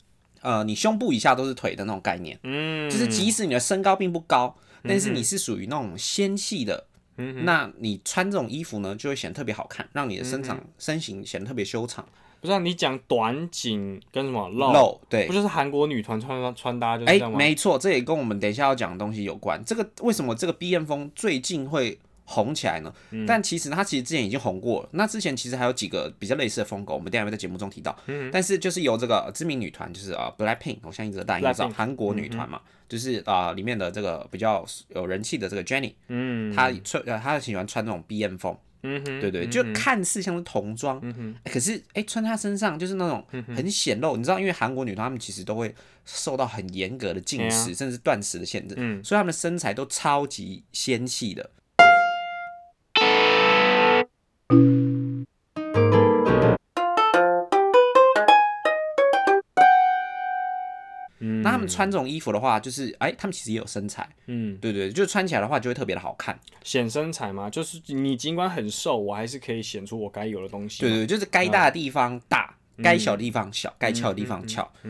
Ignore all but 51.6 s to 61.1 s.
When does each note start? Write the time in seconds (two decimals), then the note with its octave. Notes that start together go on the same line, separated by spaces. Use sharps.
51.79 F5
52.97 B3 A4
54.50 B2 C#4 E4
55.56 D#4
55.74 G#2 A#3 D6
55.92 G3 A#3 G#4 A4 B4
56.25 B1 C#4 F#4 G4 D#5 G6
56.42 A#1
56.77 F4
56.97 A4
57.14 F3
57.52 G4
57.74 B4
57.95 C5
58.16 G#3
58.28 G#5
58.65 D#5
58.98 C#5
59.13 G5
59.27 G4
59.57 F#5 G5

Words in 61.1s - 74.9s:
那他们穿这种衣服的话，就是哎、他们其实也有身材，嗯，对对，就穿起来的话就会特别的好看。显身材嘛，就是你尽管很瘦，我还是可以显出我该有的东西。对，对，就是该大的地方大，该小的地方小，该翘的地方翘。